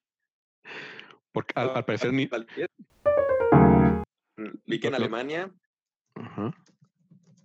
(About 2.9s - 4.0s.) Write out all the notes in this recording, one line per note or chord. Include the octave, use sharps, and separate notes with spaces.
D5
C#5
C5
A#4
D#2 C#3 F#3 A3 G#4